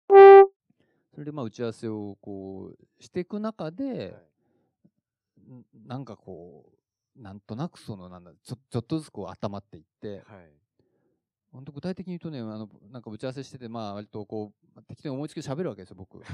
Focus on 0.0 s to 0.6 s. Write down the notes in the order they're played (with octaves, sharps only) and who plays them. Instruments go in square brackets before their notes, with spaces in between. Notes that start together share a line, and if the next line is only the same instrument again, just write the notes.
[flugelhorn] G4